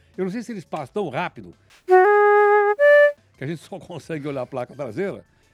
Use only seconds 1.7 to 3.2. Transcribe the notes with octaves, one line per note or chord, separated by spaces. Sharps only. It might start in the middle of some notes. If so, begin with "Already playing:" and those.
F#4
G#4
D5